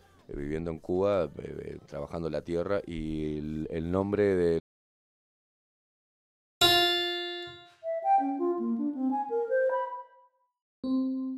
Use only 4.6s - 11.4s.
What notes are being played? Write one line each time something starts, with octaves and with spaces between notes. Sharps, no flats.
F4
E5
G5
C#4
F4
A#3
D4
C4
G#5
A#4
C5
B5
C4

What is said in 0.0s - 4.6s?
viviendo en Cuba, eh, eh, trabajando la tierra, y el, el nombre de